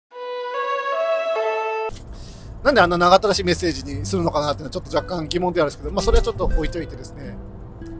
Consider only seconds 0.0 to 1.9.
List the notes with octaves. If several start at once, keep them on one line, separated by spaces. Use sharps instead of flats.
B4
C#5
E5
A4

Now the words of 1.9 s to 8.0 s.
なんであんな長ったらしいメッセージにするのかなっていうのはちょっと若干疑問であるんですけど、まあそれはちょっと置いといてですね。